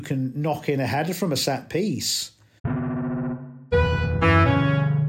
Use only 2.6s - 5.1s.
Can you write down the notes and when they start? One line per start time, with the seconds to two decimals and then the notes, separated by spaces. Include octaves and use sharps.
2.65 C#3 B3 C4
3.73 F1 D#2 B4
4.22 F#2 E3 C#4
4.46 B2 D3 C#4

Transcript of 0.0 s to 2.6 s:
can knock in a header from a set piece,